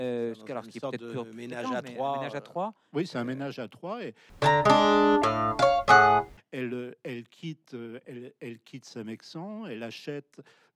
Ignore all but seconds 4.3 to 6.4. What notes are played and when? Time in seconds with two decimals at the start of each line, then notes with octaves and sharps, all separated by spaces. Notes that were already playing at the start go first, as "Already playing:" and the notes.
4.42 D3 A5 A#5
4.65 G#3 D4
5.23 A2 F5
5.59 C#5 F5
5.88 A2 G#4 F#5